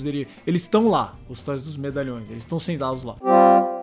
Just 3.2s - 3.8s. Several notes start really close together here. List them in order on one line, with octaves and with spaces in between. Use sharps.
C4 G4 G3 F4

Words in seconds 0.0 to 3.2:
Eles estão lá, os tais dos medalhões. Eles estão sentados lá.